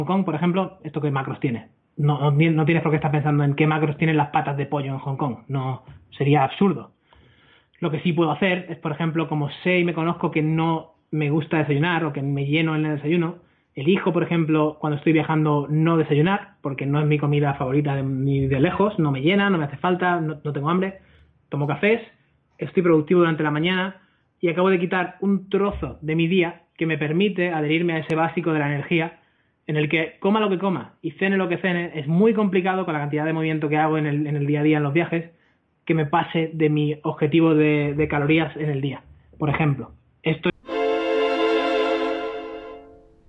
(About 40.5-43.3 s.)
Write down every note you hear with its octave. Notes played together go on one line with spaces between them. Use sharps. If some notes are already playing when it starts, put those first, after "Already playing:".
C#4 E4 A4 C5 F5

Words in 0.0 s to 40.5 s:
Kong, por ejemplo, ¿esto qué macros tiene? No, no, no, tienes por qué estar pensando en qué macros tienen las patas de pollo en Hong Kong. No, sería absurdo. Lo que sí puedo hacer es, por ejemplo, como sé y me conozco que no me gusta desayunar o que me lleno en el desayuno, elijo, por ejemplo, cuando estoy viajando no desayunar, porque no es mi comida favorita ni de lejos, no me llena, no me hace falta, no, tengo hambre, tomo cafés, estoy productivo durante la mañana y acabo de quitar un trozo de mi día que me permite adherirme a ese básico de la energía en el que coma lo que coma y cene lo que cene, es muy complicado con la cantidad de movimiento que hago en el día a día en los viajes, que me pase de mi objetivo de, calorías en el día. Por ejemplo, esto